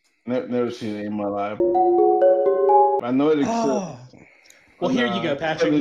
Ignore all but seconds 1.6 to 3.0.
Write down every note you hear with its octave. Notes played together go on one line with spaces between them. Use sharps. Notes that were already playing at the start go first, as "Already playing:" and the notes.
Already playing: F4 C#5
F#5
G#4
C#5
G4
G#5